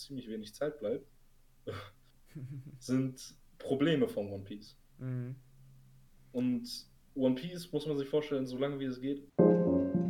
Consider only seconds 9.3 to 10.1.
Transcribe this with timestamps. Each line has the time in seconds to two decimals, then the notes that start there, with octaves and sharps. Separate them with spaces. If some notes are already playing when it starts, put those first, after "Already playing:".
9.39 F3 G#3 D#4 C5
9.67 F#2
9.94 F3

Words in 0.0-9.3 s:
ziemlich wenig Zeit bleibt, sind Probleme von One Piece. Mhm. Und One Piece, muss man sich vorstellen, solange wie es geht,